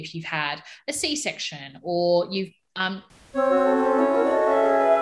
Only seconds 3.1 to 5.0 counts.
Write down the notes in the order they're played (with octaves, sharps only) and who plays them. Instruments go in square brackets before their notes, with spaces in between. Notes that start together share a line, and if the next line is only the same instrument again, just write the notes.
[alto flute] C4 [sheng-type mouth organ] C#5
[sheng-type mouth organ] F#4
[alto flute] C4
[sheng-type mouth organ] A4
[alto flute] C4
[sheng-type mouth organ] C#4
[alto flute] E4 [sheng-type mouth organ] C#5
[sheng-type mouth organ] F#4 [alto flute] A#4
[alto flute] D5
[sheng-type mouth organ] A4 [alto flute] D#5
[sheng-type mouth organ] C#4 [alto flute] E5
[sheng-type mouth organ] G#4
B4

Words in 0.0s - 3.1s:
if you've had a C section or you've um,